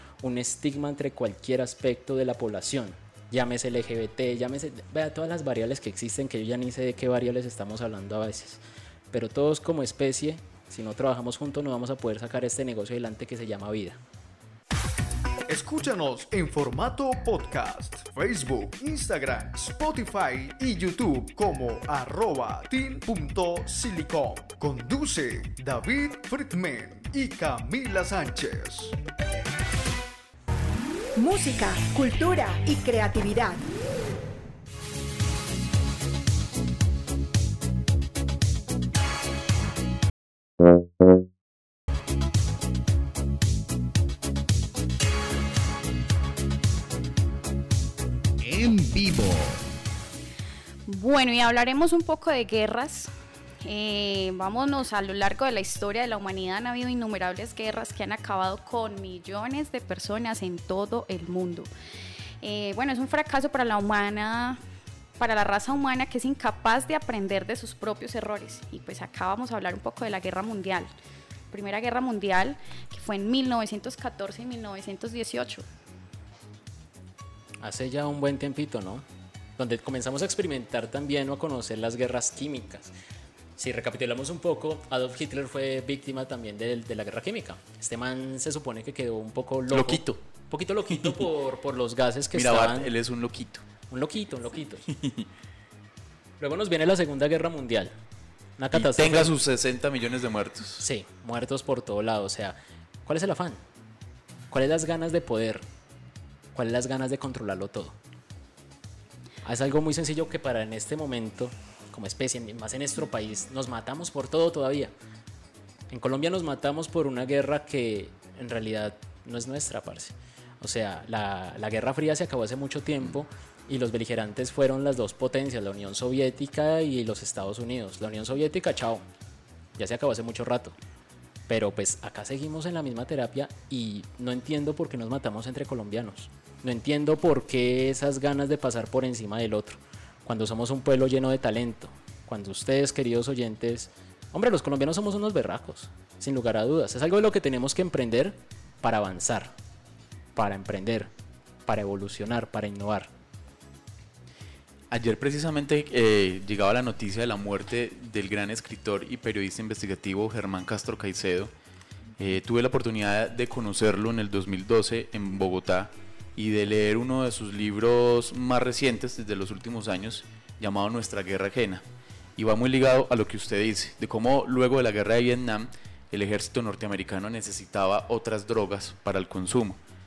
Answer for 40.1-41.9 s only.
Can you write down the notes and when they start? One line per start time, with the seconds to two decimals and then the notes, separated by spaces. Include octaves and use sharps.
40.60 F2
41.00 F#2